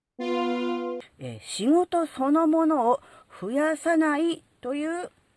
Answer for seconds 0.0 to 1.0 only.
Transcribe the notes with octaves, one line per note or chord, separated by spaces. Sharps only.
B3 F4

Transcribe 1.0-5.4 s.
えー、仕事そのものを増やさないという